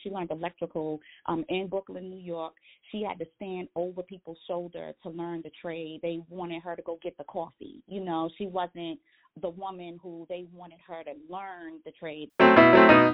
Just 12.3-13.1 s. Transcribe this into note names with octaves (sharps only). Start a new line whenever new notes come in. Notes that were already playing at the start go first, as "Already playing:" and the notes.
F#3 A3 C4
B2 E4
F#3 A3 C4
B2 D#4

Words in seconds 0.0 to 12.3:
She learned electrical um, in Brooklyn, New York. She had to stand over people's shoulder to learn the trade. They wanted her to go get the coffee. You know, she wasn't the woman who they wanted her to learn the trade.